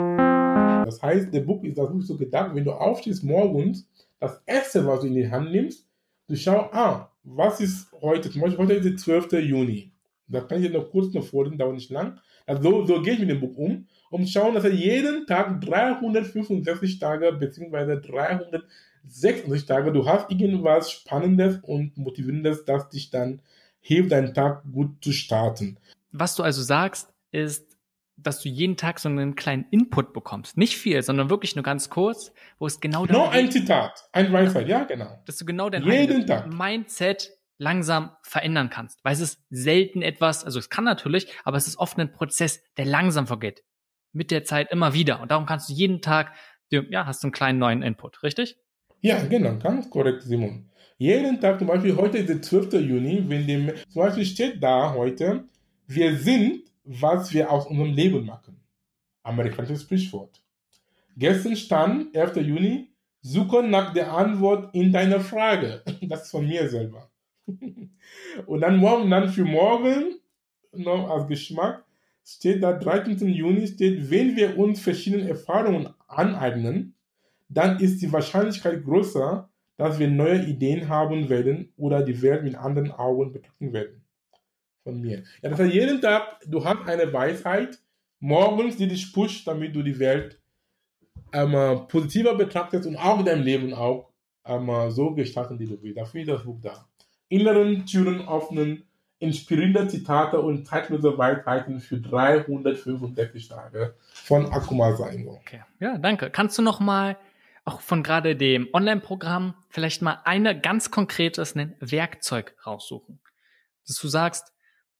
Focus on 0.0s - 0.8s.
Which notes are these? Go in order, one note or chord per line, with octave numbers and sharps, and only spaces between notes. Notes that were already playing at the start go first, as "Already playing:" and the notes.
Already playing: F3
C4
G#3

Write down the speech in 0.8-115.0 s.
Das heißt, der Buch ist das Buch so gedacht, wenn du aufstehst morgens, das erste, was du in die Hand nimmst, du schaust, ah, was ist heute? Zum Beispiel heute ist der 12. Juni. Da kann ich noch kurz noch vorlesen, dauert nicht lang. Also so, gehe ich mit dem Buch um, zu schauen, dass er jeden Tag 365 Tage bzw. 366 Tage, du hast irgendwas Spannendes und Motivierendes, das dich dann hilft, deinen Tag gut zu starten. Was du also sagst, ist, dass du jeden Tag so einen kleinen Input bekommst. Nicht viel, sondern wirklich nur ganz kurz, wo es genau Nur ein Zitat, ein Weisheit, ja, genau. Dass du genau dein jeden Tag. Mindset langsam verändern kannst. Weil es ist selten etwas, also es kann natürlich, aber es ist oft ein Prozess, der langsam vergeht. Mit der Zeit immer wieder. Und darum kannst du jeden Tag, ja, hast du einen kleinen neuen Input, richtig? Ja, genau, ganz korrekt, Simon. Jeden Tag, zum Beispiel heute ist der 12. Juni, wenn dem, zum Beispiel steht da heute, wir sind was wir aus unserem Leben machen. Amerikanisches Sprichwort. Gestern stand, 11. Juni, suche nach der Antwort in deiner Frage. Das ist von mir selber. Und dann morgen, dann für morgen, noch als Geschmack, steht da 13. Juni, steht, wenn wir uns verschiedene Erfahrungen aneignen, dann ist die Wahrscheinlichkeit größer, dass wir neue Ideen haben werden oder die Welt mit anderen Augen betrachten werden von mir. Ja, das heißt, jeden Tag, du hast eine Weisheit, morgens, die dich pusht, damit du die Welt ähm, positiver betrachtest und auch dein Leben auch ähm, so gestalten, wie du willst. Dafür ist das Buch da. Inneren Türen öffnen, inspirierende Zitate und zeitlose Weisheiten für 365 Tage von Akuma Saingo. Okay, ja, danke. Kannst du noch mal auch von gerade dem Online-Programm vielleicht mal eine ganz konkretes Werkzeug raussuchen? Dass du sagst,